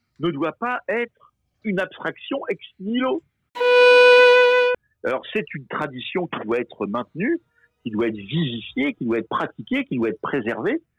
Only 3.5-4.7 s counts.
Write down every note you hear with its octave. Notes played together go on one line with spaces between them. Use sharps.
B4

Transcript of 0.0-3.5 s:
ne doit pas être une abstraction ex nihilo.